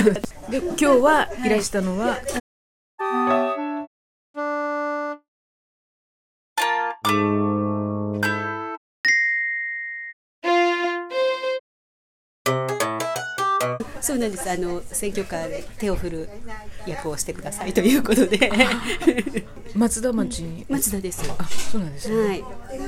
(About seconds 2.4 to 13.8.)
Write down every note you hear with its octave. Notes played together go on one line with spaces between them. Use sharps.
G4 A5 D#6
B3
C#5 E5
D4
D4
A#3 F4 A5
G#2 A3 B3 D6
E4 A4 G6
A#6 C7
F4
C5
C3
G#4
A2
E4
F#5
G4
B2